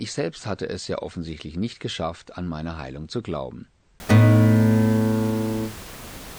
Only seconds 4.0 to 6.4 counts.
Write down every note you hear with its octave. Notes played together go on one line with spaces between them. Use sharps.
A2 B3 D#4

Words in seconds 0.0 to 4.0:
ich selbst hatte es ja offensichtlich nicht geschafft, an meine Heilung zu glauben.